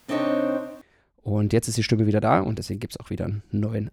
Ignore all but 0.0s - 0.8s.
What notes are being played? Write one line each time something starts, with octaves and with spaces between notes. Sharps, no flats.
C3 C4 D4 D#4 C#5 D#5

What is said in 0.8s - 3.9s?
Und jetzt ist die Stimme wieder da und deswegen gibt es auch wieder einen neuen